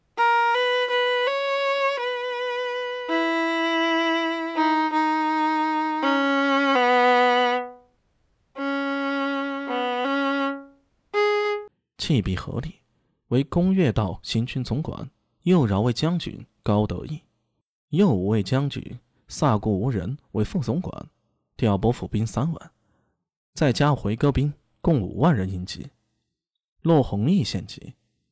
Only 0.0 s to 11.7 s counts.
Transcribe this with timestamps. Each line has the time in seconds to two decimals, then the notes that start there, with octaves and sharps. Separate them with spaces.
0.18 A#4
0.54 B4
0.90 B4
1.27 C#5
2.00 B4
3.10 E4
4.56 D#4
4.93 D#4
6.03 C#4
6.75 B3
8.58 C#4
9.68 B3
10.04 C#4
11.14 G#4